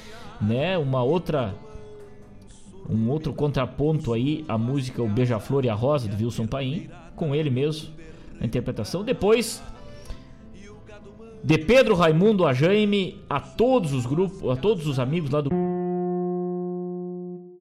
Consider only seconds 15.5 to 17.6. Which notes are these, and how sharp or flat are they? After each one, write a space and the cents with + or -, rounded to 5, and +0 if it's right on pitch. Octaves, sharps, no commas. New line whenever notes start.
F3 +40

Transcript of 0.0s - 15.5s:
né? Uma outra um outro contraponto aí a música O Beija-Flor e a Rosa de Wilson Paim, com ele mesmo, a interpretação. Depois de Pedro Raimundo a Jaime, a todos os grupos, a todos os amigos lá do